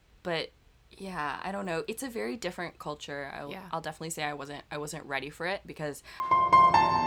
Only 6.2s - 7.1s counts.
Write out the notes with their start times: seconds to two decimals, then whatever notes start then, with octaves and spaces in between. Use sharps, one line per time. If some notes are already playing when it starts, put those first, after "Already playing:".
Already playing: C6
6.31 C6
6.53 C6
6.74 A5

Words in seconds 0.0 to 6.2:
but yeah i don't know. It's a very different culture. I'll, yeah. I'll definitely say i wasn't i wasn't ready for it because